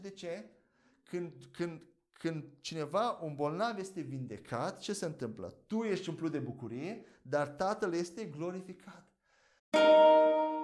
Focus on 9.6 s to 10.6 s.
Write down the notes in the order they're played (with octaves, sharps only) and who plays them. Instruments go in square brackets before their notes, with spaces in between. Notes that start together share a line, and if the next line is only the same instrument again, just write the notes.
[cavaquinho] D#4 A#4 A#5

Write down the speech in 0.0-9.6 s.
De ce? Când, când, când cineva, un bolnav este vindecat, ce se întâmplă? Tu ești umplut de bucurie, dar Tatăl este glorificat.